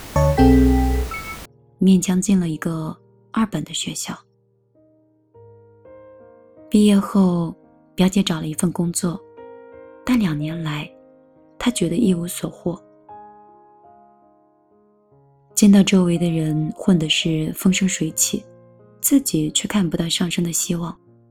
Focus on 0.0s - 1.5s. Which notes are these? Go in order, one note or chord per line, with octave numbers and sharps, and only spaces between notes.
D2 D3 C#5 D#5 A5 C#6
B1 C4 G#4 A4 G5 B6
E6 C#7